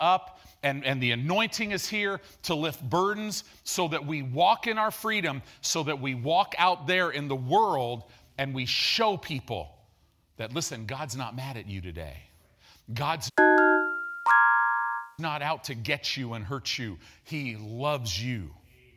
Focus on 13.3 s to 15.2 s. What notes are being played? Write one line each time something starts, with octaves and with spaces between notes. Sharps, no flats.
D#4 F#4 D#5 A5 F#6 G#6
F6
A#5 C6 D6 F6 G#6